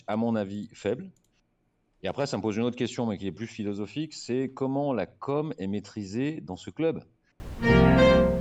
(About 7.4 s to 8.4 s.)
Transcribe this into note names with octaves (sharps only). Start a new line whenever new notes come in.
C2 C3 F3 A#3 A#4
C5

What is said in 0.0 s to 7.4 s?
À mon avis, faible. Et après, ça me pose une autre question, mais qui est plus philosophique, c'est comment la com est maîtrisée dans ce club?